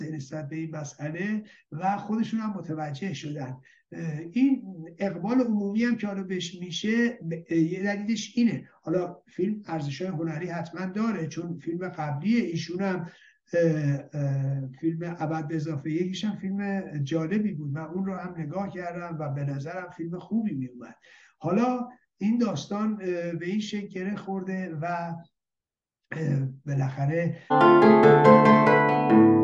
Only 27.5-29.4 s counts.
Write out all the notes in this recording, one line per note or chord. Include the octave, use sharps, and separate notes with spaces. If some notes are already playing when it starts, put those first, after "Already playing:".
Already playing: D3 C4 D4
A3 F4
A3 G#4
D3 A4
A3 C5
A3 C5
D3 B4
B3
A2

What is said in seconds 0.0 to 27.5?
نسبت به این مسئله و خودشون هم متوجه شدن. این اقبال عمومی هم که حالا بهش میشه یه دلیلش اینه. حالا فیلم ارزش هنری حتما داره چون فیلم قبلی ایشون هم فیلم ابد به اضافه یکیش هم فیلم جالبی بود. من اون رو هم نگاه کردم و به نظرم فیلم خوبی میومد حالا این داستان به این شکل گره خورده و بالاخره